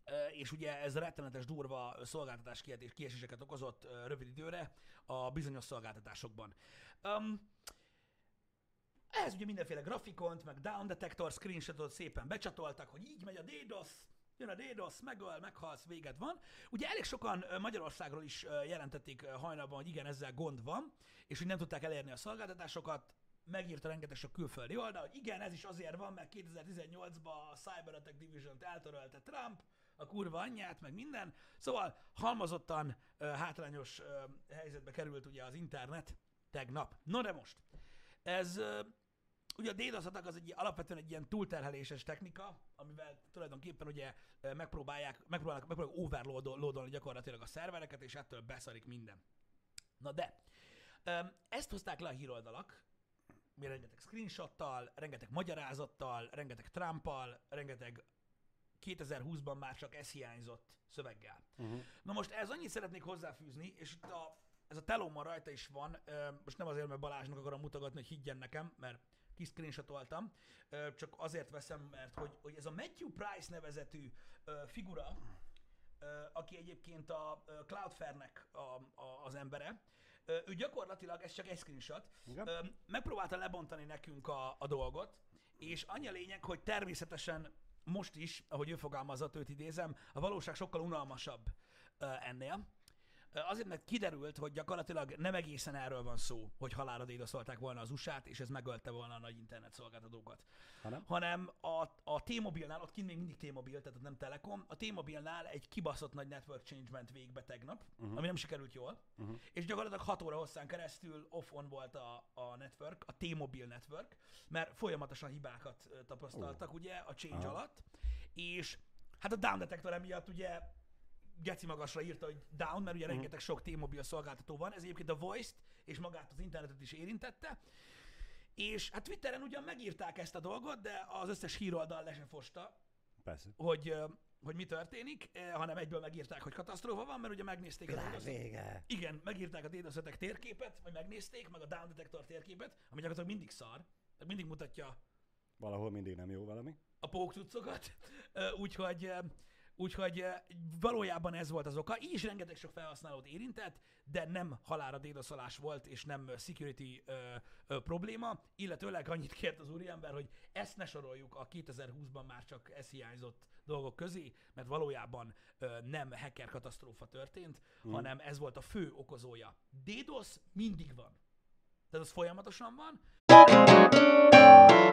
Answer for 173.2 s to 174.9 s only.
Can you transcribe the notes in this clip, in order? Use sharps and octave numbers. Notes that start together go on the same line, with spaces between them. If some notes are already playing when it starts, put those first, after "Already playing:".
E4 D5 D#5 F#5 G#5
B2 F3 F#3 G#3 C4
F3 F#3 G#3 A3 D4 F#4
C#4 D4
F2 A2 C4 C#5 D5 G5
E3 F#3 E4 F4 A4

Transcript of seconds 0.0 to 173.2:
És ugye ez rettenetes durva szolgáltatás kiadés, kieséseket okozott rövid időre a bizonyos szolgáltatásokban. Um, ehhez ugye mindenféle grafikont, meg down detector screenshotot szépen becsatoltak, hogy így megy a DDoS, jön a DDoS, megöl, meghalsz, véged van. Ugye elég sokan Magyarországról is jelentették hajnalban, hogy igen, ezzel gond van, és hogy nem tudták elérni a szolgáltatásokat, megírta rengeteg sok külföldi oldal, hogy igen, ez is azért van, mert 2018-ban a Cyber Attack Division-t eltörölte Trump, a kurva anyját, meg minden. Szóval halmozottan ö, hátrányos ö, helyzetbe került ugye az internet tegnap. No de most, ez ö, Ugye a DDoS attack az egy alapvetően egy ilyen túlterheléses technika, amivel tulajdonképpen ugye megpróbálják, megpróbálják, megpróbálják overloadolni gyakorlatilag a szervereket, és ettől beszarik minden. Na de, ezt hozták le a híroldalak, mi rengeteg screenshottal, rengeteg magyarázattal, rengeteg Trumpal, rengeteg 2020-ban már csak ez hiányzott szöveggel. Uh-huh. Na most ez annyit szeretnék hozzáfűzni, és itt a, ez a telómmal rajta is van, most nem azért, mert Balázsnak akarom mutogatni, hogy higgyen nekem, mert kiscreenshotoltam, ö, csak azért veszem, mert hogy, hogy ez a Matthew Price nevezetű figura, aki egyébként a Cloudflare-nek a, a, az embere, ő gyakorlatilag, ez csak egy screenshot, Igen. megpróbálta lebontani nekünk a, a dolgot, és annyi a lényeg, hogy természetesen most is, ahogy ő fogalmazott, őt idézem, a valóság sokkal unalmasabb ennél. Azért, mert kiderült, hogy gyakorlatilag nem egészen erről van szó, hogy halálra dédoszolták volna az USA-t, és ez megölte volna a nagy internet szolgáltatókat. Hanem? Hanem a, a T-Mobile-nál, ott kint még mindig T-Mobile, tehát nem Telekom, a T-Mobile-nál egy kibaszott nagy network change ment végbe tegnap, uh-huh. ami nem sikerült jól, uh-huh. és gyakorlatilag 6 óra hosszán keresztül off-on volt a, a network, a T-Mobile network, mert folyamatosan hibákat tapasztaltak uh. ugye a change Aha. alatt, és hát a down detector emiatt ugye geci magasra írta, hogy down, mert ugye rengeteg sok T-Mobile szolgáltató van, ez egyébként a Voice-t és magát az internetet is érintette, és hát Twitteren ugyan megírták ezt a dolgot, de az összes híroldal le sem fosta, Persze. hogy, hogy mi történik, hanem egyből megírták, hogy katasztrófa van, mert ugye megnézték a DDoS vége. Igen, megírták a DDoS térképet, vagy megnézték, meg a down detector térképet, ami gyakorlatilag mindig szar, tehát mindig mutatja Valahol mindig nem jó valami. a póktucokat, Ö, úgyhogy, úgyhogy ö, valójában ez volt az oka. Így is rengeteg sok felhasználót érintett, de nem halára dédoszolás volt, és nem ö, security ö, ö, probléma, illetőleg annyit kért az úriember, hogy ezt ne soroljuk a 2020-ban már csak ez hiányzott dolgok közé, mert valójában ö, nem hacker katasztrófa történt, mm. hanem ez volt a fő okozója. DDoS mindig van. Tehát az folyamatosan van,